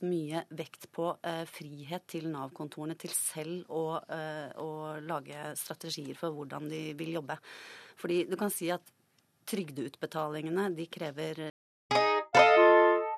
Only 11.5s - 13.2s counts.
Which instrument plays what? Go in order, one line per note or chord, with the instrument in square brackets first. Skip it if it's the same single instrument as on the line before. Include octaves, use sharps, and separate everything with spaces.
[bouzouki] D#4 G#4
[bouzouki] A4 B4 D#5 [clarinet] F5
[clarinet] F4